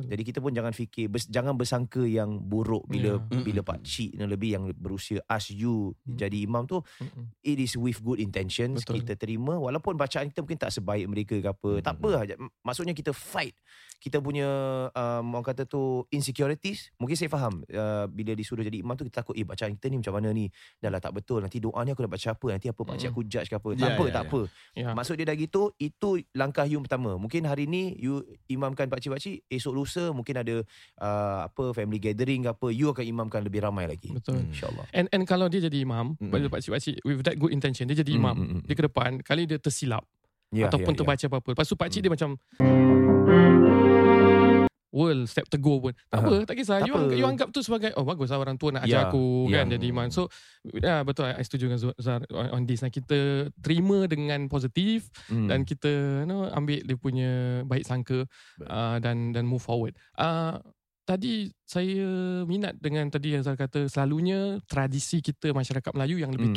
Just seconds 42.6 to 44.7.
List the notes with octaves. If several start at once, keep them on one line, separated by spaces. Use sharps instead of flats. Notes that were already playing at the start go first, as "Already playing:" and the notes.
Already playing: G2 C3
G3
G2
G2
F3 G3
C4
G2 A#3
G4
G3
G2
C4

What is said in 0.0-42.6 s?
Jadi kita pun jangan fikir bers, jangan bersangka yang buruk bila Ya. bila pak cik dan lebih yang berusia ask you Hmm. jadi imam tu Mm-mm. it is with good intentions Betul. kita terima walaupun bacaan kita mungkin tak sebaik mereka ke apa tak apa maksudnya kita fight kita punya um, orang kata tu insecurities mungkin saya faham uh, bila disuruh jadi imam tu kita takut eh bacaan kita ni macam mana ni dah lah tak betul nanti doa ni aku nak baca apa nanti apa pak cik aku judge ke apa tak Ya, apa ya, tak ya. apa Ya. Maksud dia dah gitu Itu langkah you pertama Mungkin hari ni You imamkan pakcik-pakcik Esok lusa Mungkin ada uh, Apa Family gathering ke apa You akan imamkan lebih ramai lagi Betul. InsyaAllah And and kalau dia jadi imam, Mm-mm. mm pakcik-pakcik with that good intention dia jadi imam. Mm-mm. Dia ke depan kali dia tersilap ya, ataupun ya, terbaca apa-apa. Lepas tu pakcik dia macam